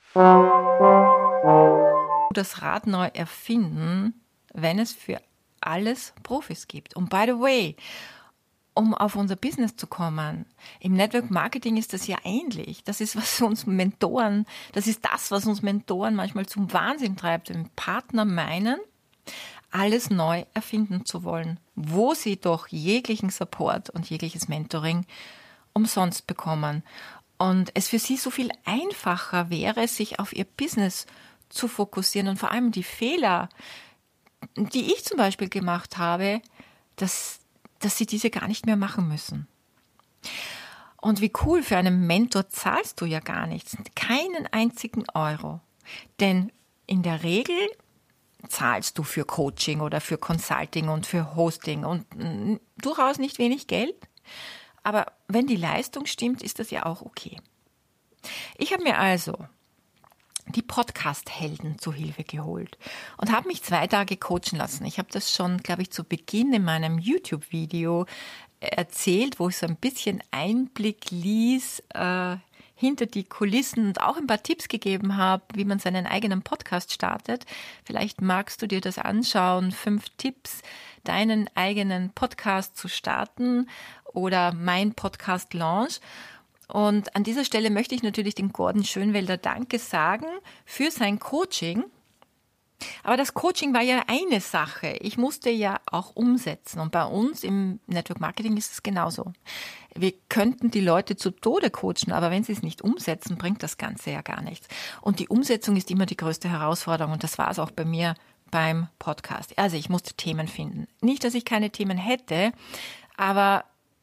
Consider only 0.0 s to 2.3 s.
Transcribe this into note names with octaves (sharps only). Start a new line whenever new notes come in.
F#3 C6
C5
F#5
C5
G3 C6
C5
F#5
C5
D#3 A5
G4
D5
C6
A5